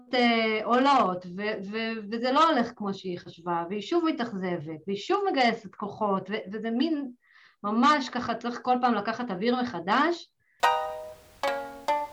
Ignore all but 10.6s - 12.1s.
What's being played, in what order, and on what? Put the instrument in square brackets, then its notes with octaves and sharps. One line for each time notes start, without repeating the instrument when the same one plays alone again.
[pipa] B4 D#5 G5 A#5
A#3 C#4
D4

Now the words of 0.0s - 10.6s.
uh, עולות ו- ו- וזה לא הולך כמו שהיא חשבה והיא שוב מתאכזבת והיא שוב מגייסת כוחות ו- וזה מין ממש ככה צריך כל פעם לקחת אוויר מחדש